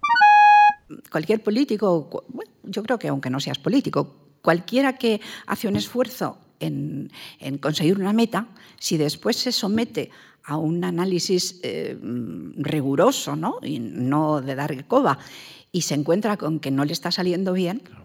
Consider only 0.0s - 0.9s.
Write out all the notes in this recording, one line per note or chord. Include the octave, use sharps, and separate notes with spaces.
D6
A#5
F#6
G#5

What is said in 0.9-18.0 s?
cualquier político, yo creo que aunque no seas político, cualquiera que hace un esfuerzo en, conseguir una meta, si después se somete a un análisis eh, riguroso ¿no? y no de dar coba y se encuentra con que no le está saliendo bien,